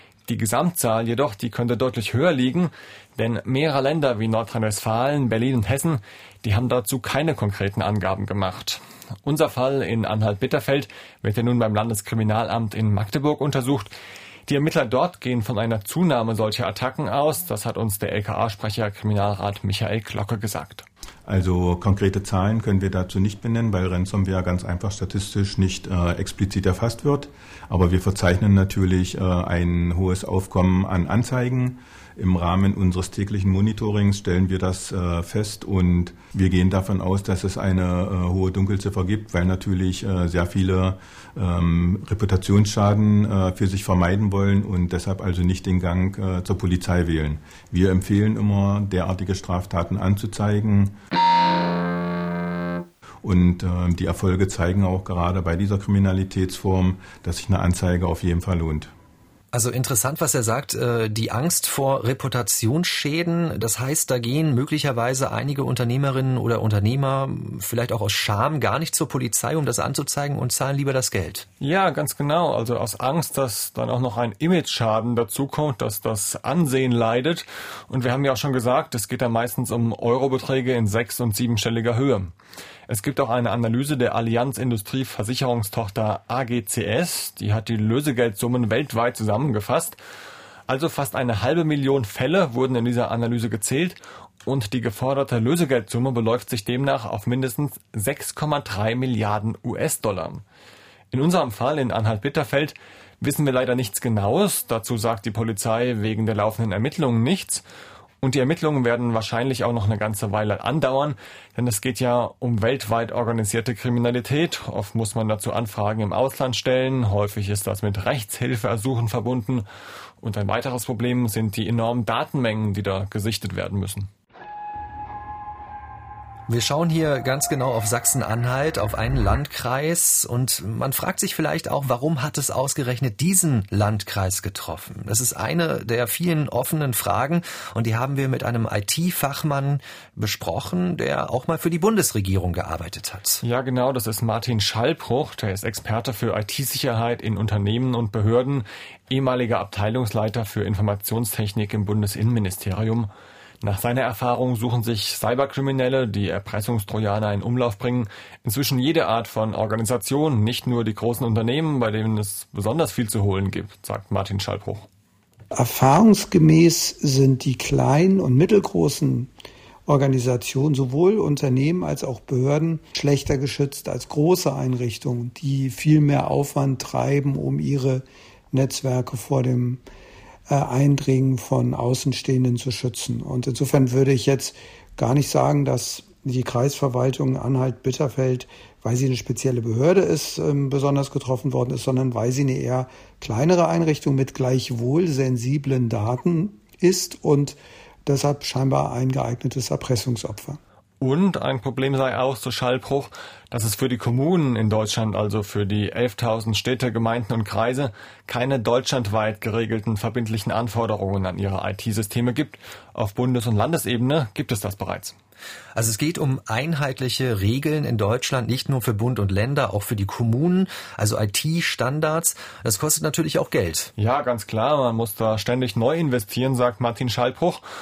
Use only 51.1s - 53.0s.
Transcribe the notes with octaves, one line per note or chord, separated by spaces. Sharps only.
F2 A#5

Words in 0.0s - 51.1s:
Die Gesamtzahl jedoch, die könnte deutlich höher liegen, denn mehrere Länder wie Nordrhein-Westfalen, Berlin und Hessen, die haben dazu keine konkreten Angaben gemacht. Unser Fall in Anhalt-Bitterfeld wird ja nun beim Landeskriminalamt in Magdeburg untersucht. Die Ermittler dort gehen von einer Zunahme solcher Attacken aus. Das hat uns der LKA-Sprecher Kriminalrat Michael Glocke gesagt. Also konkrete Zahlen können wir dazu nicht benennen, weil Ransomware ganz einfach statistisch nicht äh, explizit erfasst wird. Aber wir verzeichnen natürlich äh, ein hohes Aufkommen an Anzeigen. Im Rahmen unseres täglichen Monitorings stellen wir das äh, fest und wir gehen davon aus, dass es eine äh, hohe Dunkelziffer gibt, weil natürlich äh, sehr viele ähm, Reputationsschaden äh, für sich vermeiden wollen und deshalb also nicht den Gang äh, zur Polizei wählen. Wir empfehlen immer, derartige Straftaten anzuzeigen